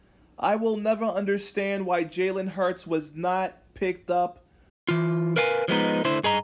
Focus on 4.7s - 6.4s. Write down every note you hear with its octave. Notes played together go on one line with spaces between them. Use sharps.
E3 F4
A#4 B4 F5 G#5
F3 G#3 B3 D#4
D3 A3 E4 C5
G2 G#4 D#5 A#5